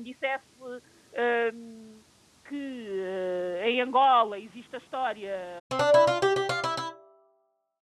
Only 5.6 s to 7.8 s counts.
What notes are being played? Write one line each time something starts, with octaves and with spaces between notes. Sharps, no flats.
C4
D4
E4
F4
G4
G4
F4
E4
E4